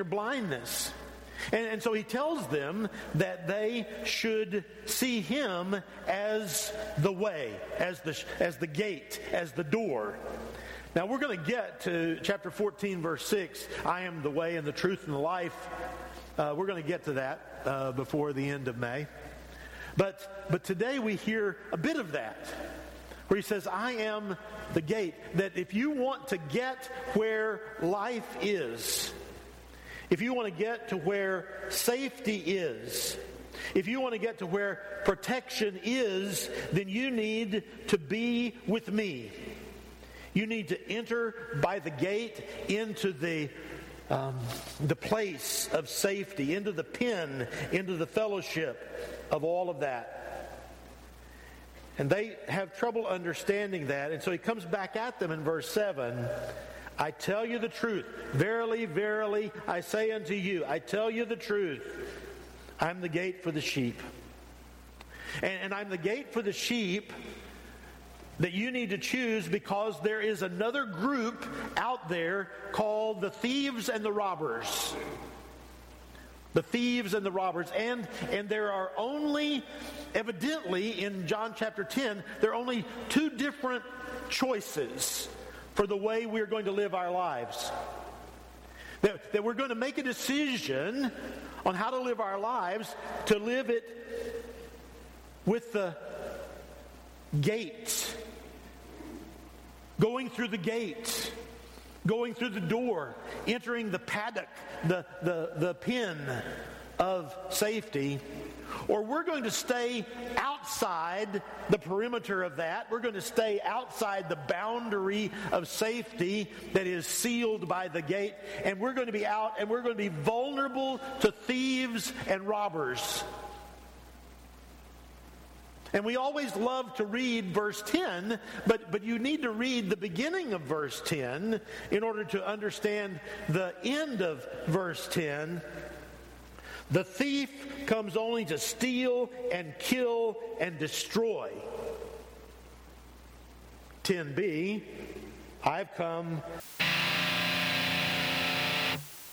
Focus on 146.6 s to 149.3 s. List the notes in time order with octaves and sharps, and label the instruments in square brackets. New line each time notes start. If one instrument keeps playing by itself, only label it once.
[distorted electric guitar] F2 D3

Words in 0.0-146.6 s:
blindness. And, and, so he tells them that they should see him as the way, as the, as the gate, as the door. Now we're going to get to chapter 14, verse 6. I am the way and the truth and the life. Uh, we're going to get to that uh, before the end of May. But, but today we hear a bit of that where he says, I am the gate. That if you want to get where life is, if you want to get to where safety is, if you want to get to where protection is, then you need to be with me. You need to enter by the gate into the um, the place of safety, into the pen, into the fellowship of all of that. And they have trouble understanding that. And so he comes back at them in verse 7 I tell you the truth. Verily, verily, I say unto you, I tell you the truth. I'm the gate for the sheep. And, and, I'm the gate for the sheep that you need to choose because there is another group out there called the thieves and the robbers. The thieves and the robbers. And, and there are only, evidently, in John chapter 10, there are only two different choices for the way we're going to live our lives. That, that we're going to make a decision on how to live our lives to live it with the gate, going through the gate, going through the door, entering the paddock, the, the, the pen of safety or we're going to stay outside the perimeter of that. We're going to stay outside the boundary of safety that is sealed by the gate, and we're going to be out and we're going to be vulnerable to thieves and robbers. And we always love to read verse 10, but, but you need to read the beginning of verse 10 in order to understand the end of verse 10. The thief comes only to steal and kill and destroy. 10b, I've come